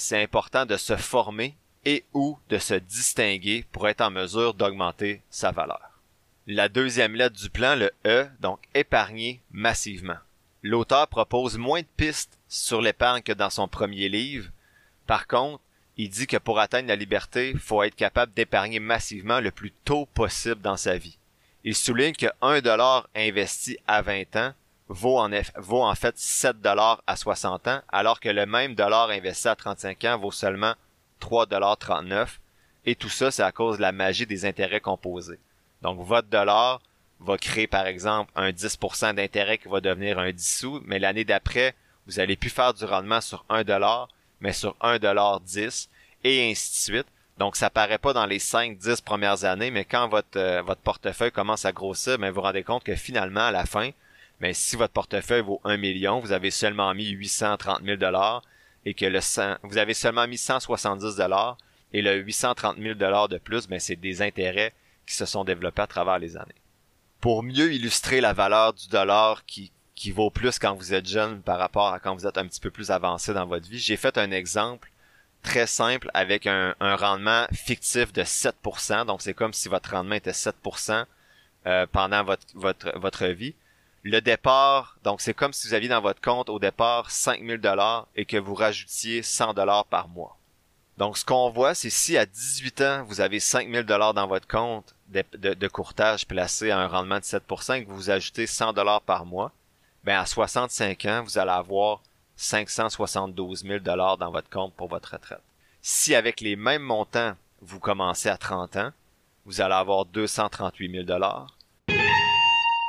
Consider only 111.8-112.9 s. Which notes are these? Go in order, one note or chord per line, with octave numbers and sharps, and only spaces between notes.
G#4
A5
A#5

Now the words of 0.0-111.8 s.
c'est important de se former et ou de se distinguer pour être en mesure d'augmenter sa valeur. La deuxième lettre du plan, le E, donc épargner massivement. L'auteur propose moins de pistes sur l'épargne que dans son premier livre. Par contre, il dit que pour atteindre la liberté, il faut être capable d'épargner massivement le plus tôt possible dans sa vie. Il souligne que 1 dollar investi à 20 ans vaut en, fait 7 dollars à 60 ans, alors que le même dollar investi à 35 ans vaut seulement 3 dollars 39. Et tout ça, c'est à cause de la magie des intérêts composés. Donc, votre dollar va créer, par exemple, un 10% d'intérêt qui va devenir un 10 sous, mais l'année d'après, vous allez plus faire du rendement sur 1 dollar, mais sur 1 dollar 10, et ainsi de suite. Donc, ça paraît pas dans les 5-10 premières années, mais quand votre, euh, votre portefeuille commence à grossir, ben, vous vous rendez compte que finalement, à la fin, mais si votre portefeuille vaut 1 million, vous avez seulement mis 830 000 dollars et que le 100, vous avez seulement mis 170 dollars et le 830 000 dollars de plus, ben c'est des intérêts qui se sont développés à travers les années. Pour mieux illustrer la valeur du dollar qui, qui vaut plus quand vous êtes jeune par rapport à quand vous êtes un petit peu plus avancé dans votre vie, j'ai fait un exemple très simple avec un, rendement fictif de 7%. Donc c'est comme si votre rendement était 7% euh, pendant votre, votre, votre vie le départ, donc c'est comme si vous aviez dans votre compte au départ 5000 dollars et que vous rajoutiez 100 dollars par mois. Donc ce qu'on voit, c'est si à 18 ans, vous avez 5000 dollars dans votre compte de, de, courtage placé à un rendement de 7% et que vous ajoutez 100 dollars par mois, ben à 65 ans, vous allez avoir 572 000 dollars dans votre compte pour votre retraite. Si avec les mêmes montants, vous commencez à 30 ans, vous allez avoir 238 000 dollars.